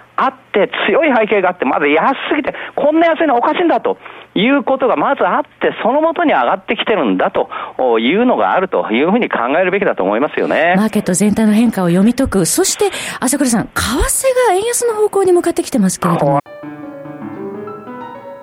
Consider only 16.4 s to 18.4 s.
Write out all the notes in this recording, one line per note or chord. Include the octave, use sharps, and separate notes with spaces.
D5
D3
C#4
D3
A2
G3
G#3
E6
B3
A#5
C#5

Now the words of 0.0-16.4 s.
あって、強い背景があって、まず安すぎて、こんな安いのはおかしいんだということがまずあって、そのもとに上がってきてるんだというのがあるというふうに考えるべきだと思いますよね。マーケット全体の変化を読み解く。そして、朝倉さん、為替が円安の方向に向かってきてますけれども。